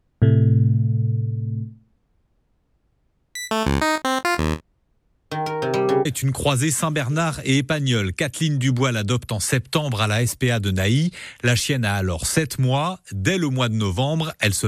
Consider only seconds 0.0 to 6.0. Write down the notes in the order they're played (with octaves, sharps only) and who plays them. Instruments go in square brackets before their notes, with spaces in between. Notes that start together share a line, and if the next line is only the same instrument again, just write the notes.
[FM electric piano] A2 C3 A3
[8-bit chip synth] B6
A3
C#2
D#4
C4
F4
D#2
[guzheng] D#3
A#4
C3
G3
C#3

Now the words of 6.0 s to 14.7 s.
est une croisée Saint-Bernard et Épagnol. Kathleen Dubois l'adopte en septembre à la SPA de Naï. La chienne a alors 7 mois. Dès le mois de novembre, elle se